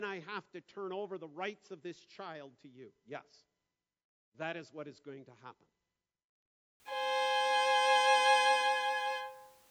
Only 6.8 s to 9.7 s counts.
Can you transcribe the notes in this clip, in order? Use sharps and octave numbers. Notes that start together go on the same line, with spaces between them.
C5 G#5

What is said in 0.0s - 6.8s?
I have to turn over the rights of this child to you. Yes, that is what is going to happen.